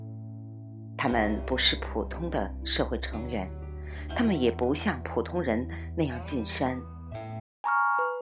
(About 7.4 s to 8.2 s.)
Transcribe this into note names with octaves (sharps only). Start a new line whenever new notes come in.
G#5 A#5 C#6 F6
B4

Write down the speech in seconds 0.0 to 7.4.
他们不是普通的社会成员，他们也不像普通人那样进山。